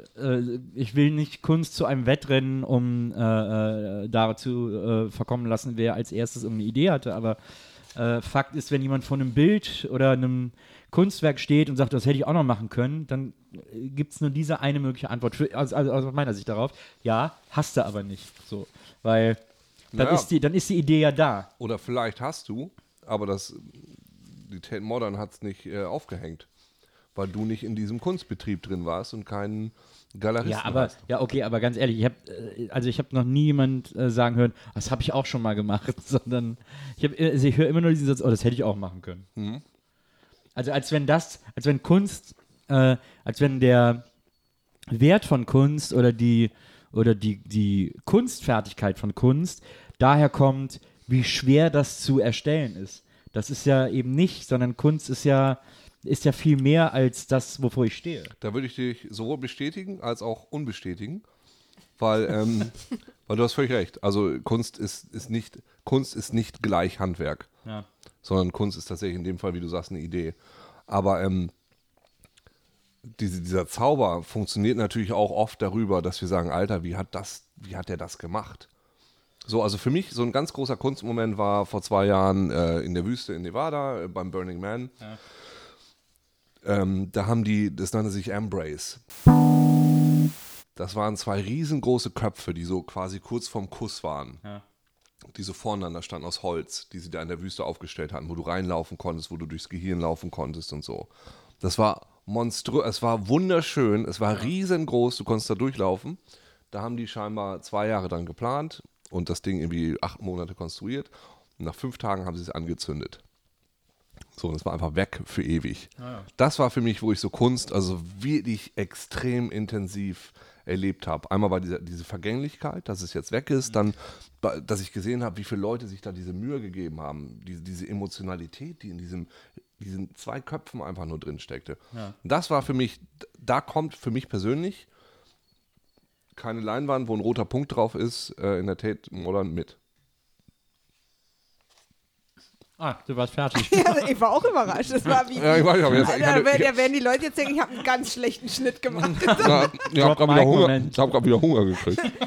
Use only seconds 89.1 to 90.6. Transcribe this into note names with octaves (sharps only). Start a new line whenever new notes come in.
D#3 B3 D4